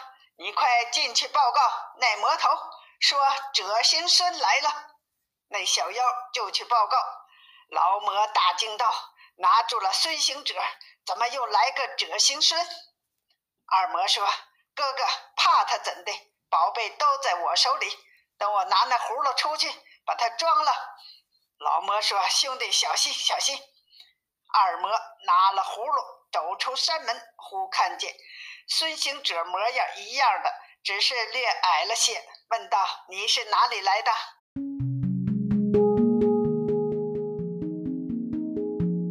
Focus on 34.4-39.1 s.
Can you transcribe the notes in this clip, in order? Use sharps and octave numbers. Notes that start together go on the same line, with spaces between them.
C#4
C3
F#3
G#3
G#3
G#4
A#3
G#4
D#3
G#4
G#4
G#4
F3
D#4
C4
A#3
D#4
G#4
F3